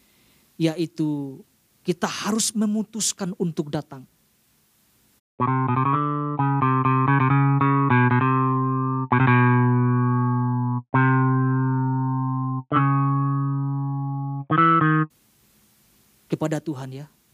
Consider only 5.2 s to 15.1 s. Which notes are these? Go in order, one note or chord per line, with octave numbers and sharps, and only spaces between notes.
B2
C3
B2
C3
C#3
D3
C#3
C3
C3
C#3
C3
C#3
C#3
B2
B2
C3
B2
C3
B2
C3
D3
C#3
D#3
E3
D#3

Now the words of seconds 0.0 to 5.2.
yaitu kita harus memutuskan untuk datang